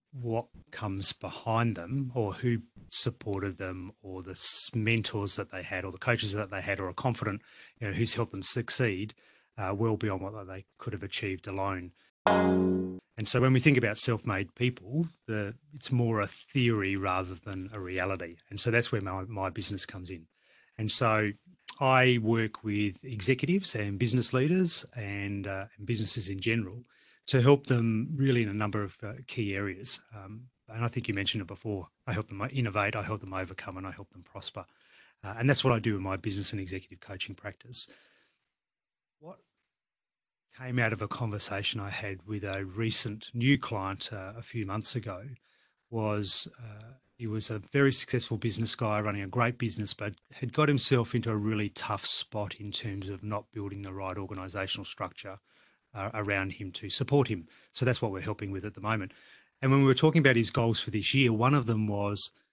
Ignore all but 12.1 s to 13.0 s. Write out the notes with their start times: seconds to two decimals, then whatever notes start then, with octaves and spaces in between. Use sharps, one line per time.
12.27 F#2 G#3